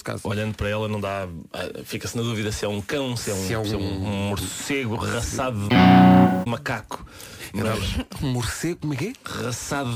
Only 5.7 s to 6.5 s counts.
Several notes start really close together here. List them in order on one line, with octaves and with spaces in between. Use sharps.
B2 F#2 F#3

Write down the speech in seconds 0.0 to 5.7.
caso. Olhando para ela não dá. ah, Fica-se na dúvida se é um cão, se é um, Se é um- se é um morcego raçado de